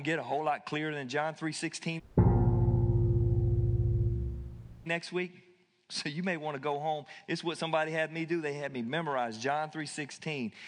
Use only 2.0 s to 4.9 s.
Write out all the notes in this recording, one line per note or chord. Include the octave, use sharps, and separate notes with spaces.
G1 C2 A#2 F3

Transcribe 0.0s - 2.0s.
to get a whole lot clearer than John 3.16